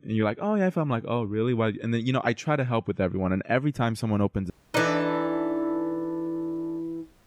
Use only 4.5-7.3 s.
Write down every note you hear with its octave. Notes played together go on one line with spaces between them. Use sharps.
E3 D4 D#4 A4